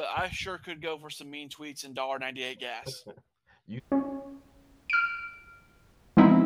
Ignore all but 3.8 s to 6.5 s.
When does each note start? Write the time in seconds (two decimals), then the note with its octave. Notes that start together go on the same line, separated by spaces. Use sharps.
3.92 C#4
4.90 F6 D7
6.17 F3 G#3 B3 C4 D#4 E4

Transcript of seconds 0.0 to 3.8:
I sure could go for some mean tweets and dollar ninety eight gas. you